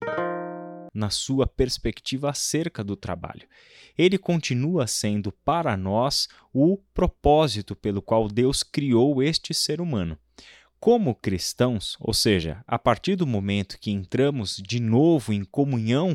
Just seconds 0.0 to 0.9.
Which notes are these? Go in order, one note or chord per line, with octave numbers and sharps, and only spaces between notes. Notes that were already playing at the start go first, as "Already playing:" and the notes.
A#4
D#4
A#4
F3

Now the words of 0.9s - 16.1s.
na sua perspectiva acerca do trabalho. Ele continua sendo para nós o propósito pelo qual Deus criou este ser humano. Como cristãos, ou seja, a partir do momento que entramos de novo em comunhão